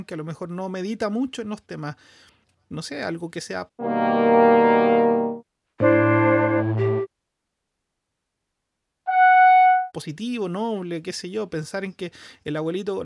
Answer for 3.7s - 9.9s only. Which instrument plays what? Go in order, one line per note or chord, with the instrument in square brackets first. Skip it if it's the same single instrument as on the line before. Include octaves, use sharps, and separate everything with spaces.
[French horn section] B2 D#3 G3 A#3
[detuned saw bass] A2 [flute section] D4 C5 [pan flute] E4
[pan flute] G4
[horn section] F#5